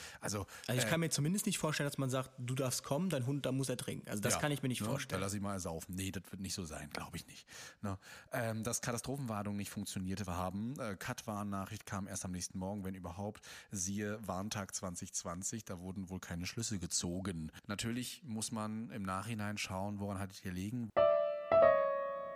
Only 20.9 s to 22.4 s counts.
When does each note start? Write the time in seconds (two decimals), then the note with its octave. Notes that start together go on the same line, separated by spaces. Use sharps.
20.97 D5 E5
21.52 E5
21.62 C#5 D#5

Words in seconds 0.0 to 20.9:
Also, also ich äh, kann mir zumindest nicht vorstellen, dass man sagt, du darfst kommen, dein Hund, da muss er trinken. Also das ja, kann ich mir nicht ne, vorstellen. Da lass ich mal saufen. Nee, das wird nicht so sein, glaube ich nicht. Ne? Ähm, dass Katastrophenwarnung nicht funktionierte haben. Äh, Cut-Warnnachricht kam erst am nächsten Morgen, wenn überhaupt. Siehe Warntag 2020, da wurden wohl keine Schlüsse gezogen. Natürlich muss man im Nachhinein schauen, woran hat ihr liegen?